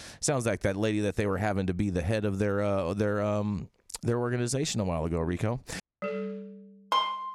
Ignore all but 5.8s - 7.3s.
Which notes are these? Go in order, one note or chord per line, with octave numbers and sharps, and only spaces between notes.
G3 A4
C6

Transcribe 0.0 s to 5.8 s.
Sounds like that lady that they were having to be the head of their uh, their um, their organization a while ago, Rico.